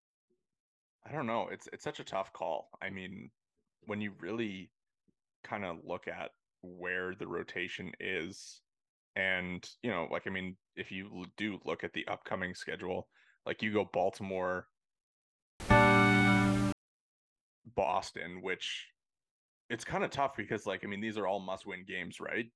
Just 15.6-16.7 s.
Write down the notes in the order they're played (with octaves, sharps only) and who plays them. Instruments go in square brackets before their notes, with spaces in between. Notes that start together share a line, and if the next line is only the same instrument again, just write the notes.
[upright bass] A#2 [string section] G3 [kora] D4 [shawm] F#5